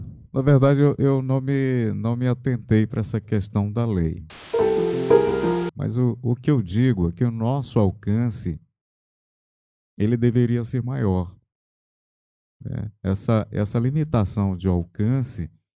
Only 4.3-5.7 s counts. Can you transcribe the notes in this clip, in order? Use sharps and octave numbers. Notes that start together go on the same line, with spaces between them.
A#4
C2 G4 A4
F3
C3
C2 G#4 A#4
C2
F3